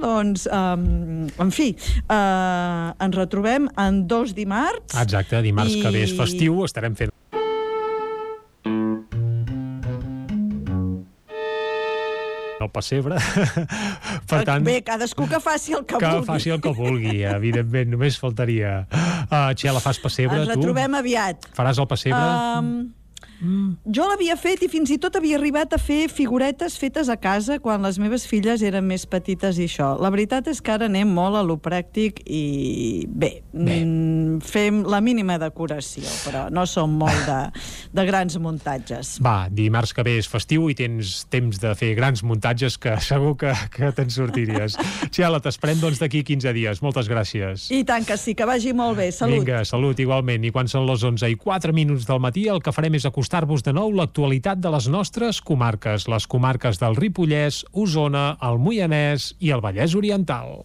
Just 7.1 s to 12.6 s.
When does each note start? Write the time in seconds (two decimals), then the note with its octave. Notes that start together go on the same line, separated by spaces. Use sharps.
7.33 A4
8.66 A2
9.12 A#2
9.47 C3
9.83 B2
10.01 C3
10.29 G#3
10.50 D2
10.66 F#2
11.33 A4 D#5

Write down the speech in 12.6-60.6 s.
el pessebre. per tant, Bé, cadascú que faci el que, que vulgui. faci el que vulgui, evidentment, només faltaria. Uh, Txela, fas pessebre, Ens tu? retrobem aviat. Faràs el pessebre? Um, Jo l'havia fet i fins i tot havia arribat a fer figuretes fetes a casa quan les meves filles eren més petites i això. La veritat és que ara anem molt a lo pràctic i bé, bé. Mm, fem la mínima decoració, però no som molt de, de grans muntatges. Va, dimarts que ve és festiu i tens temps de fer grans muntatges que segur que, que te'n sortiries. Txela, t'esperem doncs d'aquí 15 dies. Moltes gràcies. I tant que sí, que vagi molt bé. Salut. Vinga, salut igualment. I quan són les 11 i 4 minuts del matí, el que farem és acostar-vos de nou l'actualitat de les nostres comarques, les comarques del Ripollès, Osona, el Moianès i el Vallès Oriental.